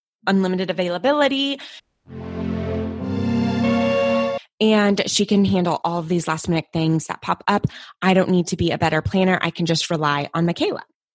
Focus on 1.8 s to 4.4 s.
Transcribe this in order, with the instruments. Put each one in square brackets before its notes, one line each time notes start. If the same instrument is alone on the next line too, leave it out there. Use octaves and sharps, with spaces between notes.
[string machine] F2 C3 A3
[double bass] G2 C3 [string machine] A#3 F5 A5
[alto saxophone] C#5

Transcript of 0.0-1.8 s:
unlimited availability